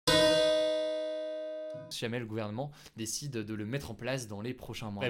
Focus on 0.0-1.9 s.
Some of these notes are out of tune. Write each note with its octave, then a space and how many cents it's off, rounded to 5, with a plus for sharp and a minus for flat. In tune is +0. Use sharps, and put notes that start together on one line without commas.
D#4 +0 B4 +10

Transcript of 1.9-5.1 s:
si jamais le gouvernement décide de le mettre en place dans les prochains mois.